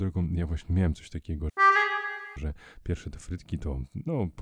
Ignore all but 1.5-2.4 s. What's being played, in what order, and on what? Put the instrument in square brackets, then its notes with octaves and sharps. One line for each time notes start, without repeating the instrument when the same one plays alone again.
[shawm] G4
G4
G#4